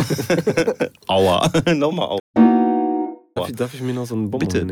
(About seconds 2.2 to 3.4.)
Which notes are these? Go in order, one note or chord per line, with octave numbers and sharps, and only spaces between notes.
A#3 B3 D#4 E4 F#4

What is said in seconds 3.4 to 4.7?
Darf ich, darf ich mir noch so einen Bonbon Bitte, nehmen?